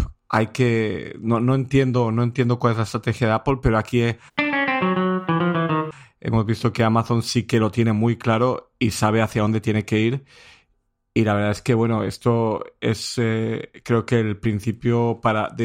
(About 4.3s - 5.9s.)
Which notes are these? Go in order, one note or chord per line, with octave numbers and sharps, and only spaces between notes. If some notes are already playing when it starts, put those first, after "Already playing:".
D4
C#4
C4
F#3
F#3
E3
F3
E3
D#3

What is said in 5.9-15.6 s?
hemos visto que Amazon sí que lo tiene muy claro y sabe hacia dónde tiene que ir. Y la verdad es que, bueno, esto es eh, creo que el principio para, de,